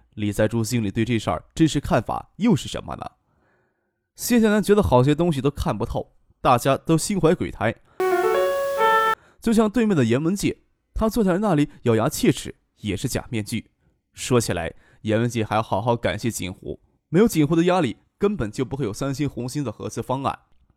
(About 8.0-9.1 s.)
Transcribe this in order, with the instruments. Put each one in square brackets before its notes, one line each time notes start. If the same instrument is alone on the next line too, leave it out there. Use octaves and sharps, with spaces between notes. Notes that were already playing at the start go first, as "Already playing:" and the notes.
Already playing: [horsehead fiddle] F#4
[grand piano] F4
A4
C#5
[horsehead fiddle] A4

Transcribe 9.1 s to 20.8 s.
就像对面的严文界，他坐在那里咬牙切齿，也是假面具。说起来，严文界还要好好感谢锦湖，没有锦湖的压力，根本就不会有三星红星的合资方案。